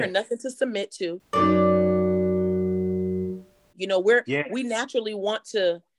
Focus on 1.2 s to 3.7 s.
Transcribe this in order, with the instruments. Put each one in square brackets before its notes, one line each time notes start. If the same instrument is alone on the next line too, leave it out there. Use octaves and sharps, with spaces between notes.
[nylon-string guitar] F#2 F#3 D#4 [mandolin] D5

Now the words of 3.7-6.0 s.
You know, we're yeah. we naturally want to,